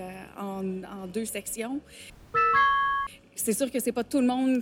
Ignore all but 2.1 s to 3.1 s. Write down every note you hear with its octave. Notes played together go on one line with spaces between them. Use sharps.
A#4 E6 A6 B6 E7
C#6 G#6 C7 G7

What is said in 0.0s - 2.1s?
euh, en, en deux sections.